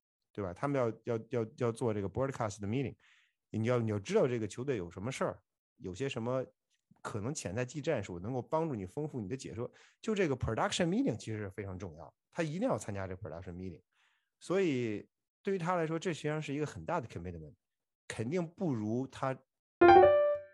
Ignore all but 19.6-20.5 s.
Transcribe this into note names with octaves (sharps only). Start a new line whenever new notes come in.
F4
G5
F#4
D5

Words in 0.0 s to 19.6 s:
对吧？他们要要要要做这个 broadcast 的 meeting，你要你要知道这个球队有什么事儿。有些什么可能潜在技战术能够帮助你丰富你的解说？就这个 production meeting 其实是非常重要，他一定要参加这 production meeting。所以 对于他来说，这实际上是一个很大的 commitment，肯定不如他